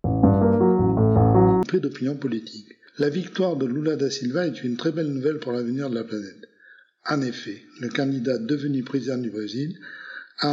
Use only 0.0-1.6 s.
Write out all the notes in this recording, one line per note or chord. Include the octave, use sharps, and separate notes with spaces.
A1
G2
A#3
F#3
A1
A2
A1
F#3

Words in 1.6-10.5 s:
pris d'opinion politique, la victoire de Lula da Silva est une très belle nouvelle pour l'avenir de la planète. En effet, le candidat devenu président du Brésil a